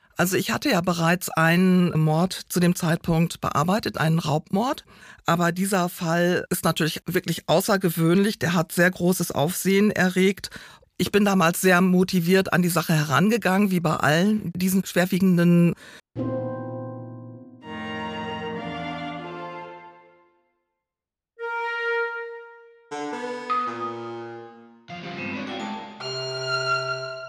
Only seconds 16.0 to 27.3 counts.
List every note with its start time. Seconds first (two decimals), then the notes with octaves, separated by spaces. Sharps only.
16.16 A#2 B3 C4 D#4 E4 C5
17.64 F2 A2 D#3 A#5
18.54 E2 D4 F5
19.18 F4 A4 C5
21.40 A#4
22.91 D3
23.12 B3
23.50 D#6
23.66 A#2
24.90 E2 F3 F5
25.03 C#3 G3 F4 C5
25.17 G2 G#3 B3 C4
25.33 D4 B4 C#5
25.47 E4 F#4 A4 D5 F5 G5
25.60 G#3 E4 A#4 A5
26.01 C3 F6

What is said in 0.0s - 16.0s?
Also ich hatte ja bereits einen Mord zu dem Zeitpunkt bearbeitet, einen Raubmord. Aber dieser Fall ist natürlich wirklich außergewöhnlich. Der hat sehr großes Aufsehen erregt. Ich bin damals sehr motiviert an die Sache herangegangen, wie bei allen diesen schwerwiegenden